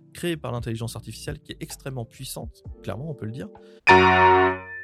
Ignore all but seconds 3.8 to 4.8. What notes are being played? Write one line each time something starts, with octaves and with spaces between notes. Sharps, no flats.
F#2 F#4 A#5 A6 D7 D#7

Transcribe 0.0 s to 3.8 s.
créée par l'intelligence artificielle qui est extrêmement puissante, clairement on peut le dire,